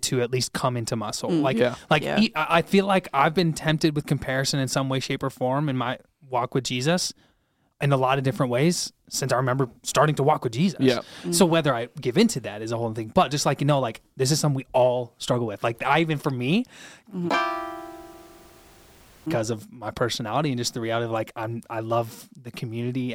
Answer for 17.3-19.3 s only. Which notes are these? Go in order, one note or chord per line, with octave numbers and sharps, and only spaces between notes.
E4 F4 G4